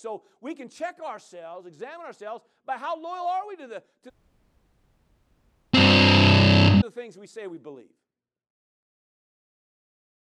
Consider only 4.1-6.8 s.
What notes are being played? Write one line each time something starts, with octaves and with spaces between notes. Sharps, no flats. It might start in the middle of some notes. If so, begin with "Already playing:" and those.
G2 C4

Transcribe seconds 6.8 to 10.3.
the things we say we believe.